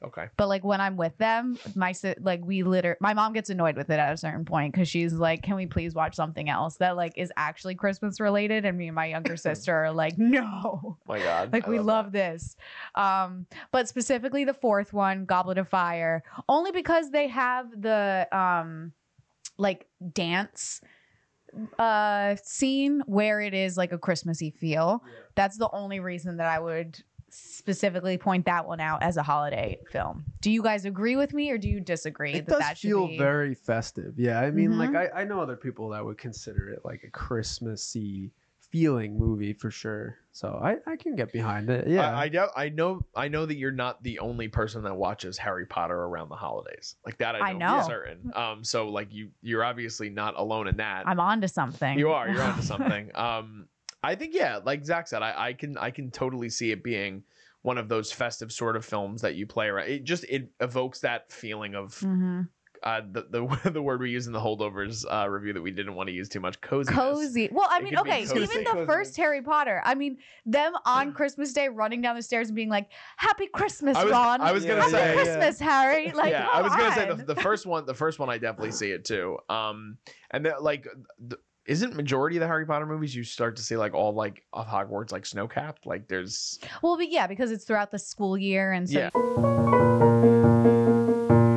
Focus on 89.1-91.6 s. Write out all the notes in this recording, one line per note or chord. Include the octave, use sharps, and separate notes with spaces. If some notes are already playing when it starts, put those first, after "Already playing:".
A#3 B4 B5
A#2
C#5 C#6
A#2
C#6
B4 B5
A#2
A#2 A#4 A#5
A#3
A#2
A#3
A#3
A#3
A#2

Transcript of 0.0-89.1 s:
Okay. But like when I'm with them, my si- like we liter my mom gets annoyed with it at a certain point because she's like, "Can we please watch something else that like is actually Christmas related?" And me and my younger sister are like, "No." My God. like I we love that. this um but specifically the fourth one goblet of fire only because they have the um like dance uh scene where it is like a christmassy feel that's the only reason that i would specifically point that one out as a holiday film do you guys agree with me or do you disagree It that does that should feel be very festive. Yeah, I mean, Mhm. like I, I know other people that would consider it like a Christmassy feeling movie for sure. So I, I can get behind it. Yeah, I, I doubt. I know. I know that you're not the only person that watches Harry Potter around the holidays. Like that, I I know, know. for certain. Um, so like you, you're obviously not alone in that. i'm on to something You are. You're onto something. Um, I think yeah, like Zach said, I, I can I can totally see it being one of those festive sort of films that you play around. It just it evokes that feeling of Mhm. Uh, the the the word we use in the holdovers uh, review that we didn't want to use too much. Cozy. cozy. Well, I It mean, okay, cozy. even the cozy. first Harry Potter. I mean, them on Christmas Day running down the stairs and being like, "Happy Christmas, I was Ron." I was gonna Yeah, Happy say yeah, Christmas, Harry. Like, yeah, I was gonna say the, the first one. The first one, I definitely see it too. Um, and then like, the, isn't majority of the Harry Potter movies you start to see like all like of Hogwarts like snow capped? Like there's well, but yeah, because it's throughout the school year, and so Yeah.